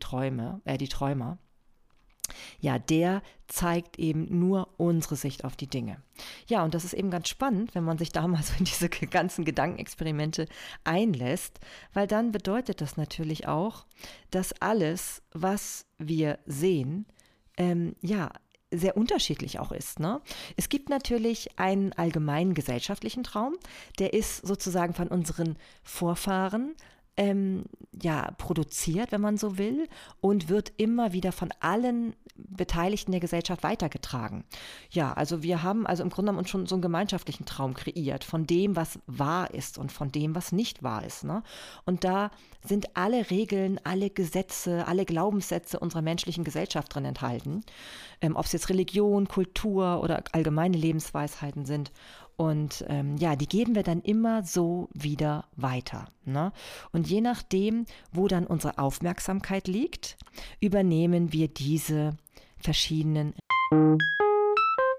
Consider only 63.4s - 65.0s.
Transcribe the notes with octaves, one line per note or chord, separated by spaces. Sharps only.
C6
D#3
G#6
G#4
E6
C5